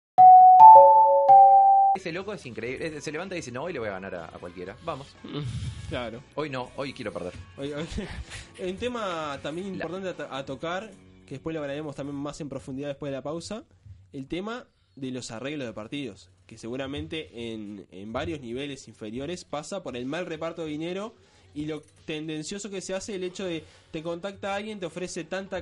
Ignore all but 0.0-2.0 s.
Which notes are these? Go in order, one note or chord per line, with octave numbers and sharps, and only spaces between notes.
F#5
A5
C#5
G5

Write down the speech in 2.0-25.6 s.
Ese loco es increíble. Se levanta y dice, no, hoy le voy a ganar a, a cualquiera. Vamos. Claro. Hoy no, hoy quiero perder. Oye, un tema también importante a tocar, que después lo hablaremos también más en profundidad después de la pausa, el tema de los arreglos de partidos, que seguramente en, en varios niveles inferiores pasa por el mal reparto de dinero y lo tendencioso que se hace el hecho de te contacta alguien, te ofrece tanta